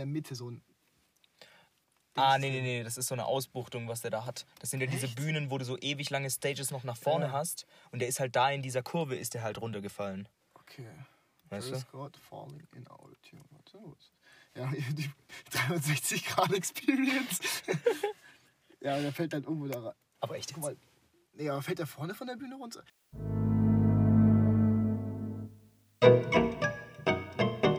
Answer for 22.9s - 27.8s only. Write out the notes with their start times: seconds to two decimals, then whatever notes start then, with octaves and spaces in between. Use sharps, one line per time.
23.12 G#1 A3
26.02 B2 E3 A3 A#4 B4 D#5
26.32 A1 A#3 E4 B5 C#6
26.62 D5 G#5
27.07 F#2 D#4 F#5
27.39 A#2 A3 C6
27.64 D#2 D4 F#4 C6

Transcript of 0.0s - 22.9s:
der Mitte so ein. Ah, nee, nee, nee, das ist so eine Ausbuchtung, was der da hat. Das sind ja diese Echt? Bühnen, wo du so ewig lange Stages noch nach vorne Ja. hast. Und der ist halt da in dieser Kurve, ist der halt runtergefallen. Okay. Weißt du? Scott falling in Autotune. Ja, die 360 Grad Experience. ja, und er fällt dann irgendwo da rein. Aber echt Guck mal. Nee, aber fällt er vorne von der Bühne runter?